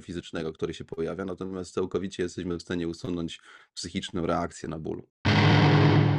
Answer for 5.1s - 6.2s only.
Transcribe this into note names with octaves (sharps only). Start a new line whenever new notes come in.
G#2 D3 D#3 G#3